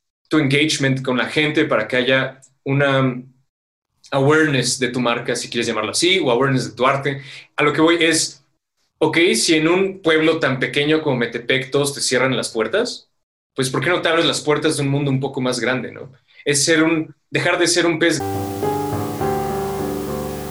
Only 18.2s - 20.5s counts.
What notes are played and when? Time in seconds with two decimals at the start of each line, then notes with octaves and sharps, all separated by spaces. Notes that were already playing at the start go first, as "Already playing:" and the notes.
Already playing: G2 G4
18.34 A1
18.63 D3 G#4
18.92 A1
19.20 D2 G4
19.50 G3
19.79 D2
20.08 D2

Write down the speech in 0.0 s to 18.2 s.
tu engagement con la gente para que haya una awareness de tu marca, si quieres llamarlo así, o awareness de tu arte. A lo que voy es, ok, si en un pueblo tan pequeño como Metepec todos te cierran las puertas, pues ¿por qué no te abres las puertas de un mundo un poco más grande, ¿no? Es ser un, dejar de ser un pez